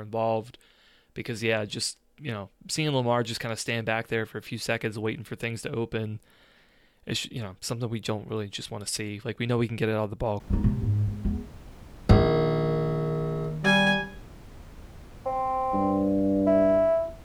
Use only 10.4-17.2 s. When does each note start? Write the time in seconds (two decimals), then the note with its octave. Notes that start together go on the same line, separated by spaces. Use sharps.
10.50 F#3 D#4
10.64 C3
10.82 G#2 D3
11.07 G#1
11.25 E2
12.09 A#1 D#3
13.65 G3 G#5
15.26 C4
15.74 G2
16.47 E4